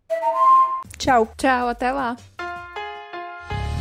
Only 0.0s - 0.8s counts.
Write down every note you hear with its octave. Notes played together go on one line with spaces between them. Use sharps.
E5
A#5
C6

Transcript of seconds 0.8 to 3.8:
Tchau. Tchau, até lá.